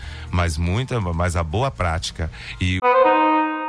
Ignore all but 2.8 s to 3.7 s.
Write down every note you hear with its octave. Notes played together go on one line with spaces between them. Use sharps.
B3
C5
D#4